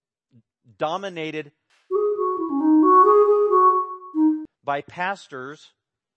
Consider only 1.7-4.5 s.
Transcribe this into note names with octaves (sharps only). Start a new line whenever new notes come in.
F#4
G#4
F#4
E4
C#4
D#4
F#4
G#4
G#4
F#4
D#4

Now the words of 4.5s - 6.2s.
by pastors